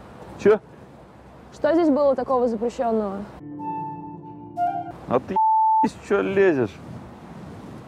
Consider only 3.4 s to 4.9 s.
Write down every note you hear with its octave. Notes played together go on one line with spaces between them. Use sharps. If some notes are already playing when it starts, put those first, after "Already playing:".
Already playing: A2 D3 F3
F3
E3 G3 A5
D3 F3
E3
D3 F3
D3 F3
A#2
A2
G2 F5
C3 E3 G5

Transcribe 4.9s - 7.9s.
А ты что лезешь?